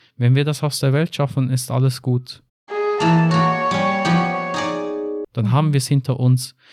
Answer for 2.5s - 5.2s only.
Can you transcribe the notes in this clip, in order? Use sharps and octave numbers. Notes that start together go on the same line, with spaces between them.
G#4
E3 A#3 A5
A#3 F#4 C#5
G3 C#4
F3 B3 G4
D#4 G#4 D5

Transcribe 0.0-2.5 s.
wenn wir das aus der Welt schaffen, ist alles gut.